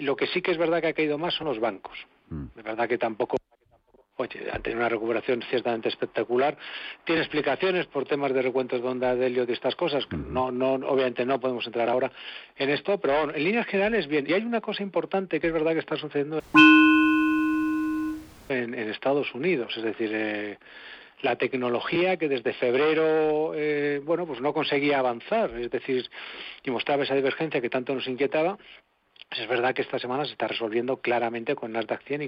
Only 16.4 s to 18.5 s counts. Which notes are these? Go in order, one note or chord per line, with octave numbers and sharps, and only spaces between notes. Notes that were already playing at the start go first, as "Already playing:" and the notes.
D#4 C6 F#6 D#7 E7 G7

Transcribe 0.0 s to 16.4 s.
lo que sí que es verdad que ha caído más son los bancos. Mm. De verdad que tampoco oye, han tenido una recuperación ciertamente espectacular. Tiene explicaciones por temas de recuentos de onda de helio de estas cosas. No, no, obviamente no podemos entrar ahora en esto, pero en líneas generales bien. Y hay una cosa importante que es verdad que está sucediendo